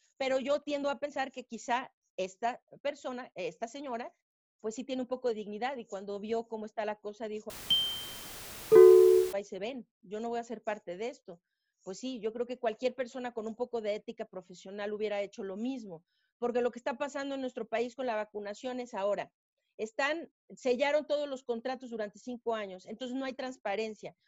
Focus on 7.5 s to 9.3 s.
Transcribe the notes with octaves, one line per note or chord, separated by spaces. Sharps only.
G7
F#4 A4